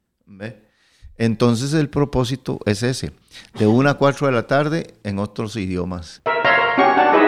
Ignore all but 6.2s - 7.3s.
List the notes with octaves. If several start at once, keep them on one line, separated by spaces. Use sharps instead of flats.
A#4 E5
C#5 E5 F5 A#5 C6
A#4
C#4 F#4 G4 C#6
D4 F#5 A5
D#4 E4 G#4 B4 D#5 E5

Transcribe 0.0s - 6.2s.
¿Ve? Entonces, el propósito es ese. De 1 a 4 de la tarde en otros idiomas.